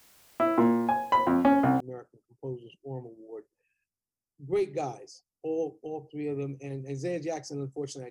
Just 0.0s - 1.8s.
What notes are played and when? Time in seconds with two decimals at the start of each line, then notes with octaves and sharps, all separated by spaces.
0.40 E4
0.58 A#2
0.89 G#5
1.12 B5
1.27 F2
1.45 C#4
1.63 C2